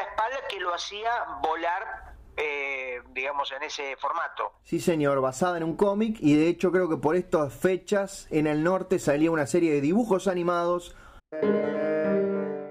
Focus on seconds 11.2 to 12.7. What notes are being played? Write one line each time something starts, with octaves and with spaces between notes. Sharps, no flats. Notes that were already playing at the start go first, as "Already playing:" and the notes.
D#3
D3 G#3
D#3
D3
D#3
G3
D3